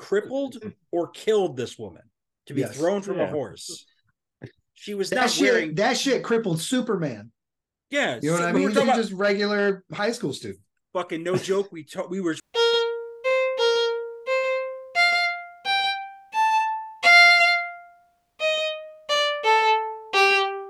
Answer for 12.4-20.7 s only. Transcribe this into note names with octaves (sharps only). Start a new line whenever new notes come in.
A#4
C5
A#4
C5
F5
G5
A5
F5
D#5
D5
A4
G4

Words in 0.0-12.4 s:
crippled or killed this woman to be Yes. thrown from a horse. She was that not shit, wearing that shit crippled Superman. yeah. You know what I we mean? were about just regular high school student. fucking no joke. We ta- we were